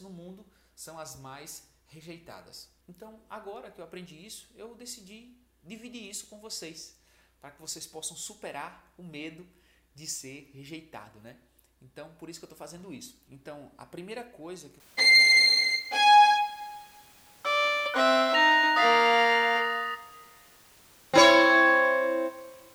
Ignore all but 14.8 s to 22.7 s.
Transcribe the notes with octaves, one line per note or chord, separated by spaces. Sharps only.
C7
G#5
D5 E6
C4 E5 F#6
D#4 A#6 F7
A#3 F5 D#6 A6 B6
C4 E4 C#5